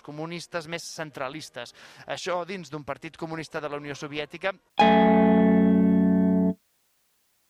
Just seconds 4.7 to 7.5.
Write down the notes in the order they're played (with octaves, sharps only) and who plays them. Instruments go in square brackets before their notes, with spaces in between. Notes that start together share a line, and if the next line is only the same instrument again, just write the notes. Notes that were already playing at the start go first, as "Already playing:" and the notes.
[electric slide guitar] F#2 A3 G#5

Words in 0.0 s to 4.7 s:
comunistes més centralistes. Això dins d'un partit comunista de la Unió Soviètica,